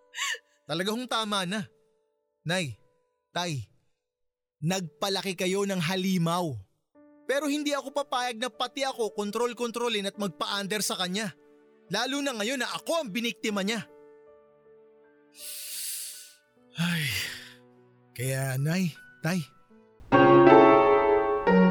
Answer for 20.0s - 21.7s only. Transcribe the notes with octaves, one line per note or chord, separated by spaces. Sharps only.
C#3 C#4 F4 C#5 G5 A#5
E4 G#4 A4
F#3 A#4